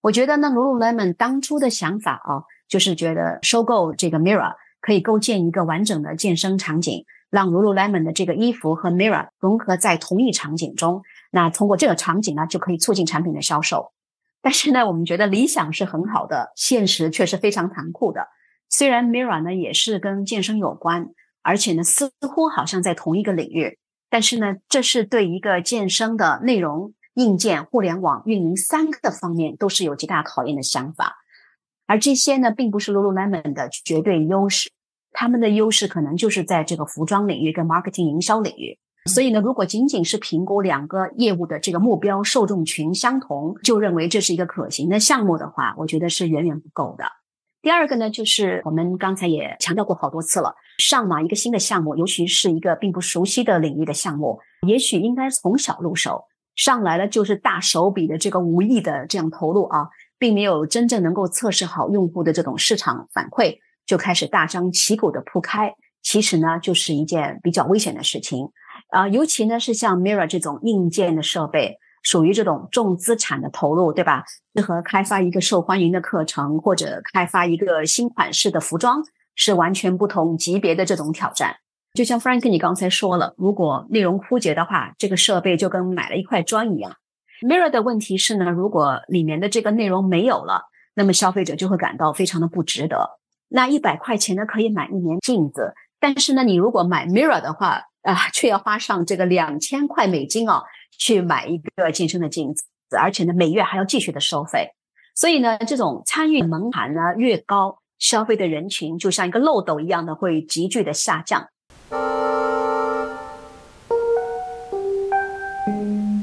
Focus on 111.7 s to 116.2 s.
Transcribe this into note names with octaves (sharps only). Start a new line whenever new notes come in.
C4 A4 A#4 D5
A#4
F#5
G4
G5
G#3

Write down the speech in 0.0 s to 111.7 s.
我觉得呢，Lululemon 当初的想法啊，就是觉得收购这个 Mirror 可以构建一个完整的健身场景，让 Lululemon 的这个衣服和 Mirror 融合在同一场景中。那通过这个场景呢，就可以促进产品的销售。但是呢，我们觉得理想是很好的，现实却是非常残酷的。虽然 Mirror 呢也是跟健身有关，而且呢似乎好像在同一个领域，但是呢，这是对一个健身的内容。硬件、互联网运营三个方面都是有极大考验的想法，而这些呢，并不是 Lululemon 的绝对优势，他们的优势可能就是在这个服装领域跟 marketing 营销领域。所以呢，如果仅仅是评估两个业务的这个目标受众群相同，就认为这是一个可行的项目的话，我觉得是远远不够的。第二个呢，就是我们刚才也强调过好多次了，上马一个新的项目，尤其是一个并不熟悉的领域的项目，也许应该从小入手。上来了就是大手笔的这个无意的这样投入啊，并没有真正能够测试好用户的这种市场反馈，就开始大张旗鼓的铺开，其实呢就是一件比较危险的事情啊。尤其呢是像 Mirror 这种硬件的设备，属于这种重资产的投入，对吧？适合开发一个受欢迎的课程或者开发一个新款式的服装，是完全不同级别的这种挑战。就像 Frank 你刚才说了，如果内容枯竭的话，这个设备就跟买了一块砖一样。Mirror 的问题是呢，如果里面的这个内容没有了，那么消费者就会感到非常的不值得。那一百块钱呢可以买一年镜子，但是呢，你如果买 Mirror 的话啊，却要花上这个两千块美金啊，去买一个健身的镜子，而且呢，每月还要继续的收费。所以呢，这种参与门槛呢越高，消费的人群就像一个漏斗一样的会急剧的下降。